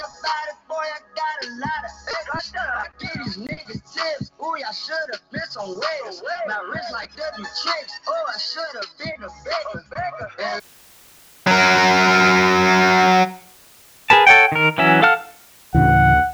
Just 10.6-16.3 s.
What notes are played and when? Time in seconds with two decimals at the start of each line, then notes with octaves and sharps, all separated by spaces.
11.47 F#3 A#4
14.10 G#4 A#4 B4 A5
14.27 A4 C#5 F#5 G5
14.52 D#3 A#4
14.78 E3 F#3 C#4 E5
15.02 A4 F5 F#5 A5 F6
15.75 D2 A2 C#3 E3 F#5